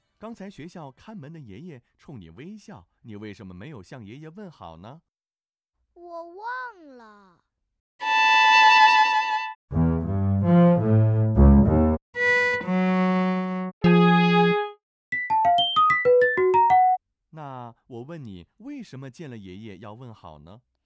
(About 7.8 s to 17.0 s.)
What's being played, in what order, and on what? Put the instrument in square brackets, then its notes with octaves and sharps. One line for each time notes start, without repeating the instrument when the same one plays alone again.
[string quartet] A5 B5
[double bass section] E2
G2
F3
A2
C#2
D#2
[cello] B4
F#3
[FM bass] F3 [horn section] G#4
[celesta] B6
A5
F5
G7
D#6
B6
B4
A6
F#4
A#5
F#5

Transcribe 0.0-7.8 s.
刚才学校看门的爷爷冲你微笑，你为什么没有向爷爷问好呢？我忘了。